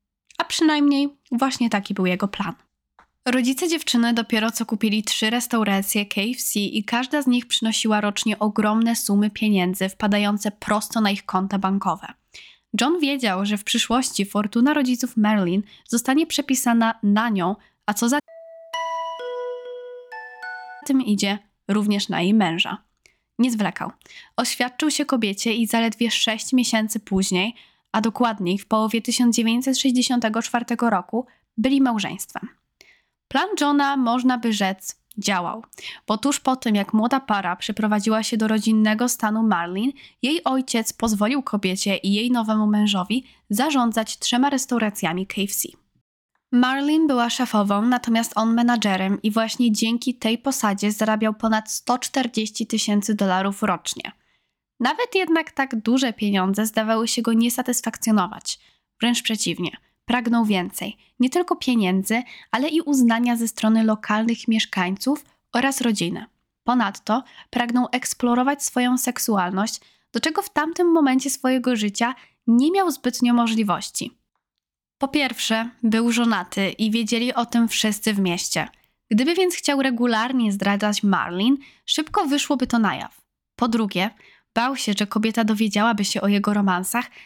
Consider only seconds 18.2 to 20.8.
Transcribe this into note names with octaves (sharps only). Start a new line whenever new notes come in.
E5
E5 B5 B6
B4
B4
F#5 A5 A6
F#5 F#6
F#5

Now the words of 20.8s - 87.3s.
tym idzie, również na jej męża. Nie zwlekał. Oświadczył się kobiecie i zaledwie sześć miesięcy później, a dokładniej w połowie 1964 roku, byli małżeństwem. Plan Johna, można by rzec, działał, bo tuż po tym, jak młoda para przeprowadziła się do rodzinnego stanu Marlin, jej ojciec pozwolił kobiecie i jej nowemu mężowi zarządzać trzema restauracjami KFC. Marlin była szefową, natomiast on menadżerem i właśnie dzięki tej posadzie zarabiał ponad 140 tysięcy dolarów rocznie. Nawet jednak tak duże pieniądze zdawały się go nie satysfakcjonować. Wręcz przeciwnie, pragnął więcej, nie tylko pieniędzy, ale i uznania ze strony lokalnych mieszkańców oraz rodziny. Ponadto pragnął eksplorować swoją seksualność, do czego w tamtym momencie swojego życia nie miał zbytnio możliwości. Po pierwsze, był żonaty i wiedzieli o tym wszyscy w mieście. Gdyby więc chciał regularnie zdradzać Marlin, szybko wyszłoby to na jaw. Po drugie, bał się, że kobieta dowiedziałaby się o jego romansach,